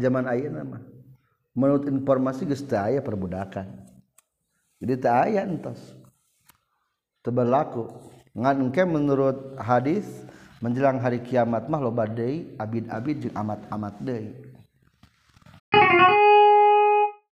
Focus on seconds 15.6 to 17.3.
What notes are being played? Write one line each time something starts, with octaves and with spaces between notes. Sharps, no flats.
G#4
F#4
F4
F#4
G#4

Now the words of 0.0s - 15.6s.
zaman ayeuna mah menurut informasi geus teu aya perbudakan. Jadi teu aya entos. Teu berlaku. Ngan engke menurut hadis menjelang hari kiamat mah loba deui abid-abid jeung amat-amat deui.